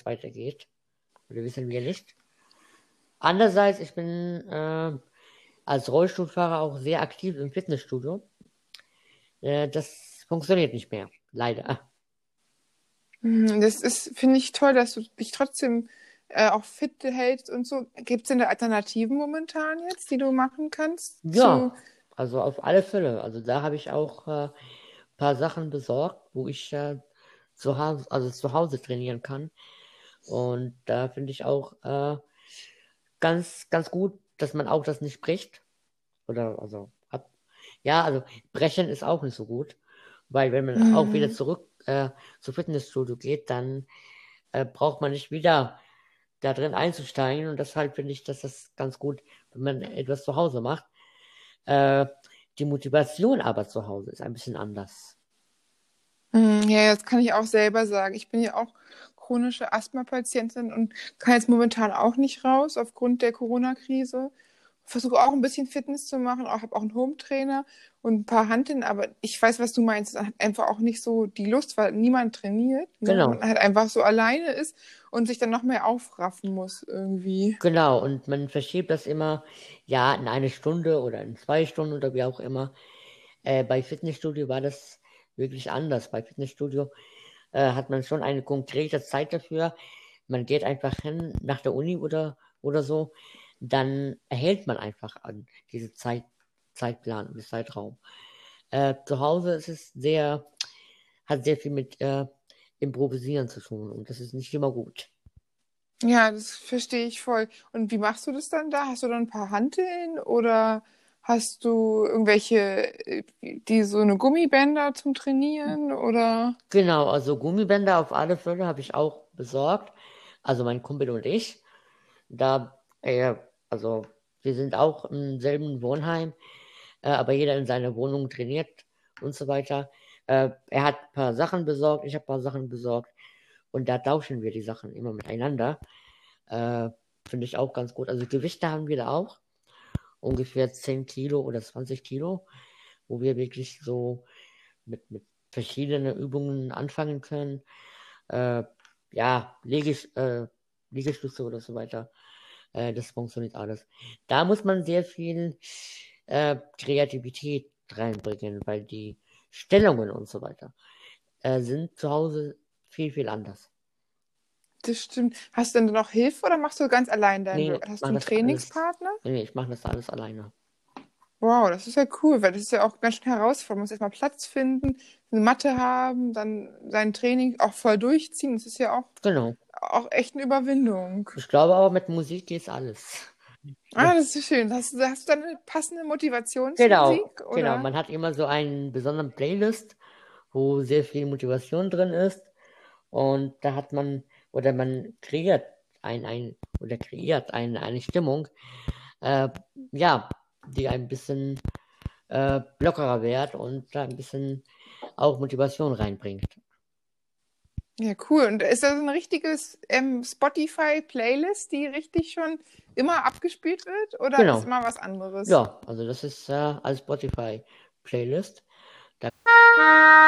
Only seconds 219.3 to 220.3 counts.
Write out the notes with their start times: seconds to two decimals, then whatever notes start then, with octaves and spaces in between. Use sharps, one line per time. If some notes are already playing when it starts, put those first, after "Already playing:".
219.47 A#4
219.79 D#4